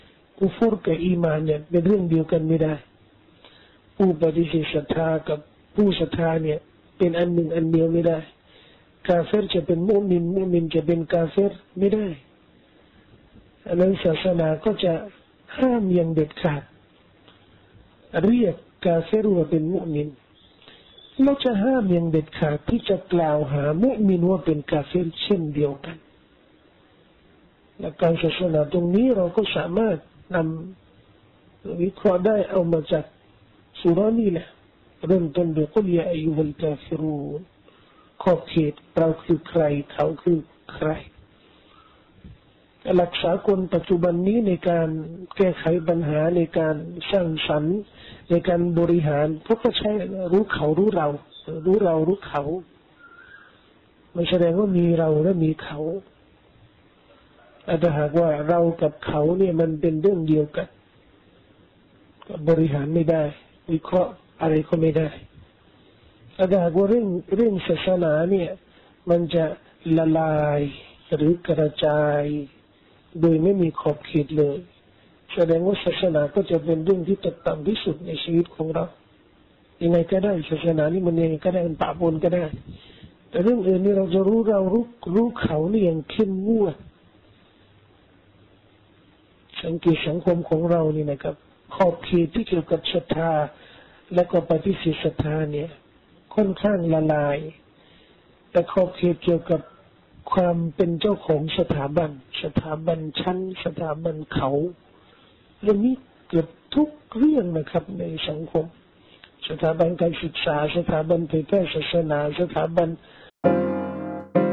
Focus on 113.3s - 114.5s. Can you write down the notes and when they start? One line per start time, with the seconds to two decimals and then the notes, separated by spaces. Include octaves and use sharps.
113.44 F#2 D#3 G3 C4 F4
114.35 D#3 G3 C4 F4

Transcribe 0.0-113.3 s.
กุฟรกับอีมานเนี่ยเป็นเรื่องเดียวกันไม่ได้ผู้ปฏิเสธศรัทธากับผู้ศรัทธาเนี่ยเป็นอันหนึ่งอันเดียวไม่ได้กาเฟรจะเป็นมุมินมุมินจะเป็นกาเฟรไม่ได้อันนั้นศาสนาก็จะห้ามอย่างเด็ดขาดเรียกกาเฟรว่าเป็นมุมินเราจะห้ามอย่างเด็ดขาดที่จะกล่าวหามุมินว่าเป็นกาเฟรเช่นเดียวกันและการศาสนาตรงนี้เราก็สามารถนำวิเคราะห์ได้เอามาจากสุรานี่แหละเริ่มต้นด้วยกุลยาอายุลกาฟิรูนขอบเขตเราคือใครเขาคือใครหลักษากลปัจจุบันนี้ในการแก้ไขปัญหาในการสร้างสรรค์ในการบริหารพวกก็ใช้รู้เขารู้เรารู้เรารู้เขาไม่แสดงว่ามีเราและมีเขาแต่หากว่าเรากับเขาเนี่ยมันเป็นเรื่องเดียวกันก็บริหารไม่ได้วิเคราะห์อะไรก็ไม่ได้ถ้าหากว่าเรื่องเรื่องศาสนาเนี่ยมันจะละลายหรือกระจายโดยไม่มีขอบเขตเลยแสดงว่าศาสนาก็จะเป็นเรื่องที่ตกต่ำที่สุดในชีวิตของเรายังไงก็ได้ศาสนานี่มันยังไงก็ได้มันปะปนก็ได้แต่เรื่องอื่นนี่เราจะรู้เรารู้รู้เขานี่อย่างเข้มงวดสังเกตสังคมของเรานี่นะครับขอบเขตที่เกี่ยวกับศรัทธาและก็ปฏิเสธศรัทธาเนี่ยค่อนข้างละลายแต่ขอบเขตเกี่ยวกับความเป็นเจ้าของสถาบันสถาบันชั้น สถาบันเขาเรื่องนี้เกือบทุกเรื่องนะครับในสังคมสถาบันการศึกษา สถาบันเผยแพร่ศาสนา สถาบัน